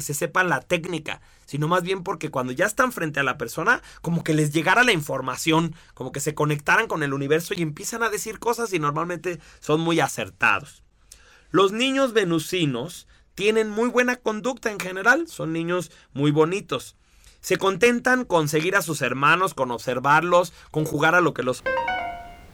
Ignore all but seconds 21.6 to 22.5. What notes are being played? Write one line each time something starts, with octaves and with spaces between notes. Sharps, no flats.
C5
A#5
F#5
F5